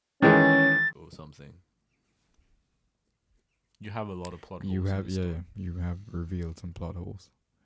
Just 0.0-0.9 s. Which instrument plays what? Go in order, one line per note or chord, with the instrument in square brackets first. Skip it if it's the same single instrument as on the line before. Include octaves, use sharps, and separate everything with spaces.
[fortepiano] D#3 E3 G#3 [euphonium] C#4 [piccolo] A6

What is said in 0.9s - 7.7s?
or something. You have a lot of plot holes. you have this yeah, story. you have revealed some plot holes."